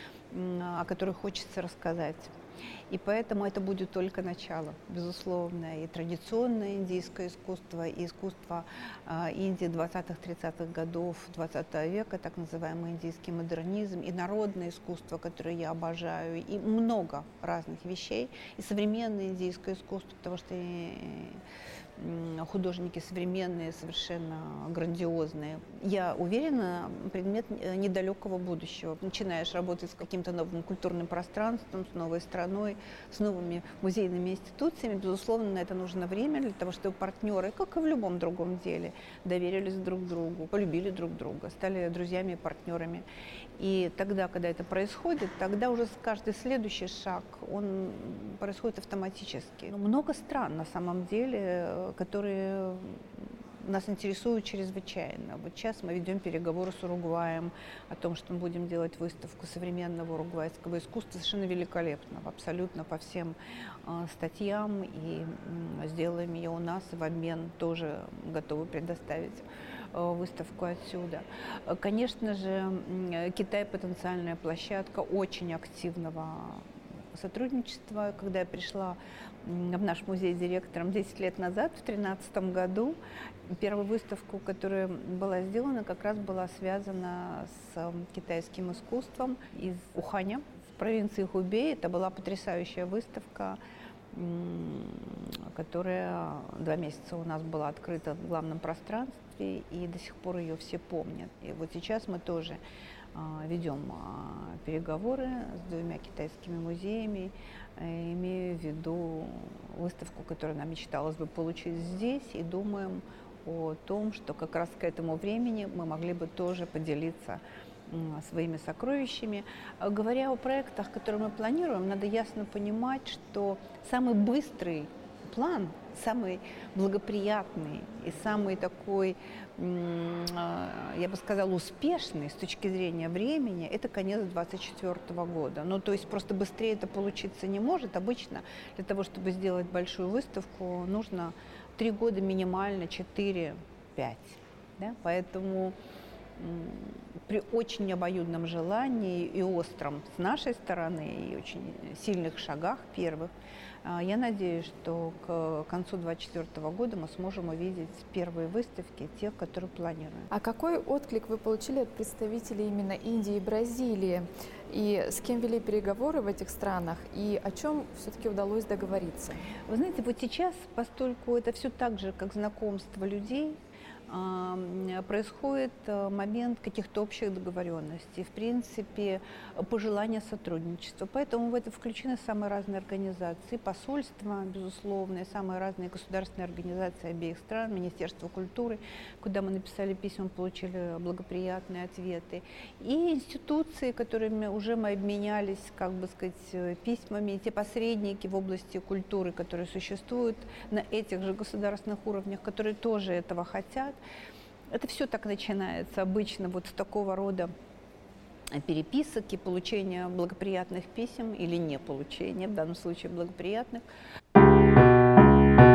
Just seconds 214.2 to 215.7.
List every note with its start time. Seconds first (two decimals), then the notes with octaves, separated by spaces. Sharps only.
214.35 C#2 G4
214.76 B2
215.17 C#2
215.58 B2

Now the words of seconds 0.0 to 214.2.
о которых хочется рассказать. И поэтому это будет только начало, безусловно. И традиционное индийское искусство, и искусство э, Индии 20-30-х годов 20 века, так называемый индийский модернизм, и народное искусство, которое я обожаю, и много разных вещей, и современное индийское искусство, потому что художники современные, совершенно грандиозные. Я уверена, предмет э, недалекого будущего. Начинаешь работать с каким-то новым культурным пространством, с новой страной, с новыми музейными институциями. Безусловно, на это нужно время для того, чтобы партнеры, как и в любом другом деле, доверились друг другу, полюбили друг друга, стали друзьями и партнерами. И тогда, когда это происходит, тогда уже каждый следующий шаг, он происходит автоматически. Много стран на самом деле которые нас интересуют чрезвычайно. Вот сейчас мы ведем переговоры с Уругваем о том, что мы будем делать выставку современного уругвайского искусства совершенно великолепного, абсолютно по всем э, статьям, и э, сделаем ее у нас в обмен тоже готовы предоставить э, выставку отсюда. Конечно же, Китай потенциальная площадка очень активного сотрудничества. Когда я пришла в наш музей директором 10 лет назад, в 2013 году, первую выставку, которая была сделана, как раз была связана с китайским искусством из Уханя в провинции Хубей. Это была потрясающая выставка которая два месяца у нас была открыта в главном пространстве, и до сих пор ее все помнят. И вот сейчас мы тоже а, ведем а, переговоры с двумя китайскими музеями, э, имея в виду выставку, которую нам мечталось бы получить здесь, и думаем о том, что как раз к этому времени мы могли бы тоже поделиться своими сокровищами. Говоря о проектах, которые мы планируем, надо ясно понимать, что самый быстрый план, самый благоприятный и самый такой, а, я бы сказала, успешный с точки зрения времени, это конец 2024 года. Ну, то есть просто быстрее это получиться не может. Обычно для того, чтобы сделать большую выставку, нужно три года минимально, 4-5. Да? Поэтому при очень обоюдном желании и остром с нашей стороны, и очень сильных шагах первых, а, я надеюсь, что к концу 2024 года мы сможем увидеть первые выставки, тех, которые планируем. А какой отклик вы получили от представителей именно Индии и Бразилии? И с кем вели переговоры в этих странах? И о чем все-таки удалось договориться? Вы знаете, вот сейчас, постольку это все так же, как знакомство людей, происходит э, момент каких-то общих договоренностей, в принципе, пожелания сотрудничества. Поэтому в это включены самые разные организации, посольства, безусловно, и самые разные государственные организации обеих стран, Министерство культуры, куда мы написали письма, получили благоприятные ответы, и институции, которыми уже мы обменялись, как бы сказать, э, письмами, и те посредники в области культуры, которые существуют на этих же государственных уровнях, которые тоже этого хотят. Это все так начинается обычно вот с такого рода переписок и получения благоприятных писем или не получения, в данном случае благоприятных.